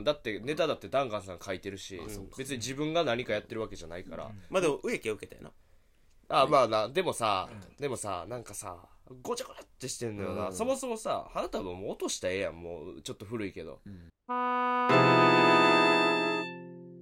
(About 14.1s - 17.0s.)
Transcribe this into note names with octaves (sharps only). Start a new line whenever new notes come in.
B3
C3 F3 D#4 E4 G#4 A5